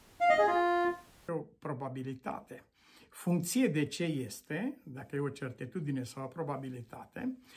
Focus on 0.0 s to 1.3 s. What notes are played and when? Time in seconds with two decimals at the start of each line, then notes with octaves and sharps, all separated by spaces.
0.21 F5
0.30 D#5
0.38 G#4
0.47 F4